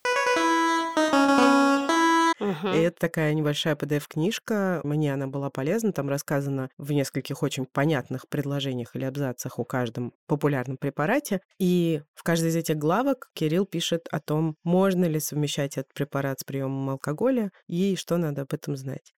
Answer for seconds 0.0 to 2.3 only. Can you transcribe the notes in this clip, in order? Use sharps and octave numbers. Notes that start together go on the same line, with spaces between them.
B4
C#5
B4
E4
D#4
C#4
C#4
B3
C#4
E4